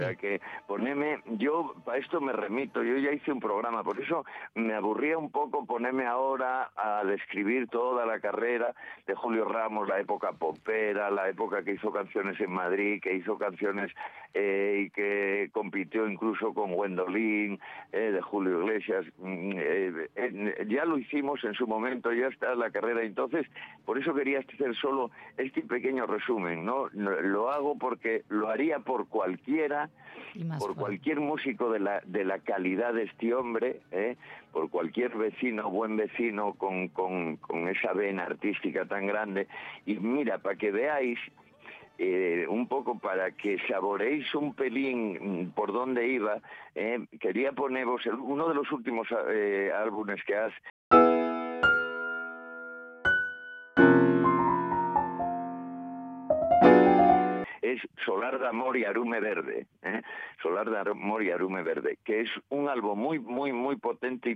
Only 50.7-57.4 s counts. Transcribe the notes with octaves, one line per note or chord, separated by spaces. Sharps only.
B3 E4 G#4 E6
F6
F#6
C3 F3 A#3 C#4 F#6
C6
A#5
B5
A#5
A5
F5
D#5
E5
F5
F#3 B3 D4 F4 G#4 F#5
G5
F5
F#5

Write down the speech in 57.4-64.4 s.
es Solar de Amor y Arume Verde, eh, Solar de Amor y Arume Verde, que es un álbum muy, muy, muy potente y